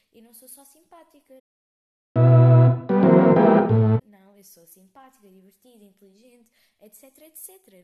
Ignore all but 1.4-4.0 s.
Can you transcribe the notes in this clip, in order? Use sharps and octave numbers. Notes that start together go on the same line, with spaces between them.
B2 E4
G3 B3
E3 F#3 A#3 C4
F3 G#3 A#3 B3 E4 G4
A2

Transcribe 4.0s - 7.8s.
Não, eu sou simpática, divertida, inteligente, etc, etc.